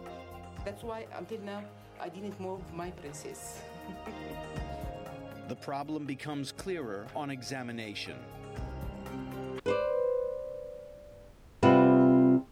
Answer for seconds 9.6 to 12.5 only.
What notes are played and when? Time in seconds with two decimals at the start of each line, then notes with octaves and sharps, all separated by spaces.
9.66 B4 C5 D5
11.63 C3 G3 C4 F4 B4 F#5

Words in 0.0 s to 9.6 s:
That's why until now I didn't move my princess. the problem becomes clearer on examination.